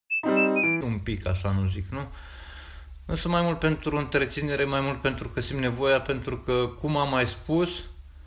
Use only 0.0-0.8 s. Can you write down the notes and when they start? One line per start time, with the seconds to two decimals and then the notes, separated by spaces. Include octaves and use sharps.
0.11 E7
0.23 G3 C4 D#4
0.37 E7
0.56 D#7
0.63 E3 D7